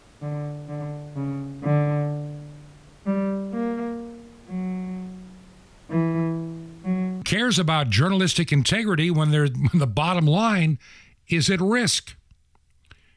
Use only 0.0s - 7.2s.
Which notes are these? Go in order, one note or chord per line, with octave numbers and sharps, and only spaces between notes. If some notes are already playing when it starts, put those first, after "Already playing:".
D3
D3
C#3
D3
G3
A#3
F#3
E3
F#3